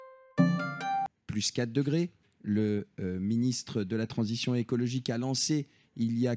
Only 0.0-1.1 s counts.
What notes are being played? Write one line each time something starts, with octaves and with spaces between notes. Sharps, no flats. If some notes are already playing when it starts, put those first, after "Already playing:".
Already playing: C5
D3 F3 C4 D5
F5
G5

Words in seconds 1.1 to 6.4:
Plus 4 degrés, le euh, ministre de la Transition écologique a lancé il y a